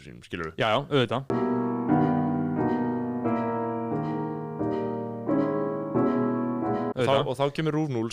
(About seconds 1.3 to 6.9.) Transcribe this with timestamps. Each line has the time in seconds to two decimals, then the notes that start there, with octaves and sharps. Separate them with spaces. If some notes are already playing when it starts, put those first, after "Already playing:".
Already playing: B2 G3 A#3 E4
1.88 G2 D#3 G3 B3
2.56 B2 A#3 D#4
3.24 A#2 A#3 E4
3.91 G#2 D#3 A#3
4.59 A#2 G3 A#3 D#4
5.26 G#2 D#3 G#3 C#4 E4
5.94 B2 G#3 C#4 E4
6.62 A#2 G#3 B3 E4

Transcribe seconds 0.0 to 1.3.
sínum, skilur þú? Já, já, auðvitað,